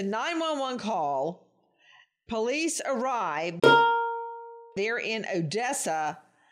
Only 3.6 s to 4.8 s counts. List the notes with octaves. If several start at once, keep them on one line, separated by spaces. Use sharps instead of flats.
A#4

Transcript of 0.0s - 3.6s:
911 call. Police arrive.